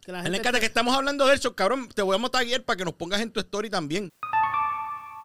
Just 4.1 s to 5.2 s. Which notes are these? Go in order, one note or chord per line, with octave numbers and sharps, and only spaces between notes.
D#6
A5
C#6
D6